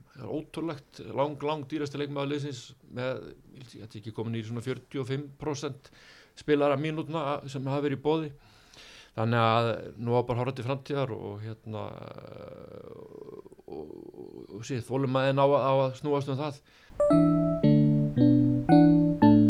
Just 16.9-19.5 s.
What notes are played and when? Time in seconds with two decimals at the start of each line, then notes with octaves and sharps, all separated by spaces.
17.00 D5
17.10 E3 D4 E5
17.63 D3 A3 D4
18.16 B2 B3 D4
18.69 E3 D4 F#5
19.22 A2 A3 D4 A5